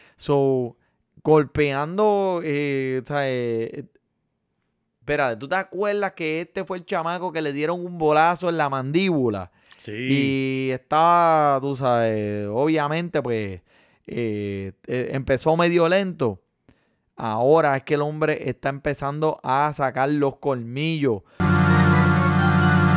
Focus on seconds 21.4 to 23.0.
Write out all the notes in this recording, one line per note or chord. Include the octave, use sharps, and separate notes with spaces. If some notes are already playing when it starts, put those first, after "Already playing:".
Already playing: F#2 D3 F3
A#4
B4
C#5
G5
F#5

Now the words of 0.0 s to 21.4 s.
So, golpeando, eh, o sea, eh, Espera, ¿tú te acuerdas que este fue el chamaco que le dieron un bolazo en la mandíbula? Y estaba, obviamente, pues eh, eh, empezó medio lento. Ahora es que el hombre está empezando a sacar los colmillos.